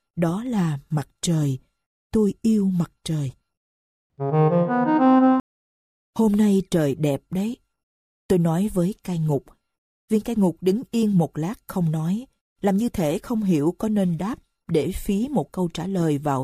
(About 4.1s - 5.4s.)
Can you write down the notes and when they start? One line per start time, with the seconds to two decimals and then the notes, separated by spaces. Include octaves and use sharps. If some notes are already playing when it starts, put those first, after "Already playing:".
4.19 C#3
4.31 D#3
4.50 F3
4.67 B3
4.86 D#4
4.99 C4
5.21 C4